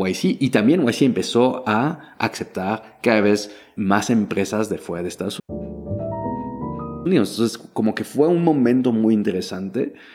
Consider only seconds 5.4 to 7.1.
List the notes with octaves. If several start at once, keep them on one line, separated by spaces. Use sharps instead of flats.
D2 D3 F3 G#3 D5
A1 G2 D#3 D5
E5
A#5
C2 B2 G#3 B3 A#5
D#2 D3 F3 A#3 B5
D#6